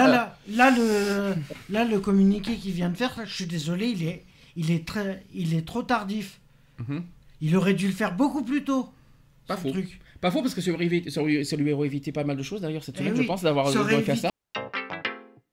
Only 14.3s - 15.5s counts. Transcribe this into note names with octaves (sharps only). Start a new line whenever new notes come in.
C2 G#2 C4 C5 A#5
G3 C4 G4 A4
F#2 E3 E4
A3 C4 F4 G4 G#4 A#4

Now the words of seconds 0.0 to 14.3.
Là, là, là, le, là, le communiqué qu'il vient de faire, je suis désolé, il est, il est, très, il est trop tardif. Mhm. Il aurait dû le faire beaucoup plus tôt. Pas faux. truc. Pas faux parce que ça lui, évite- ça lui- ça lui aurait évité pas mal de choses d'ailleurs cette Eh semaine oui, je pense d'avoir Ça aurait fait ça.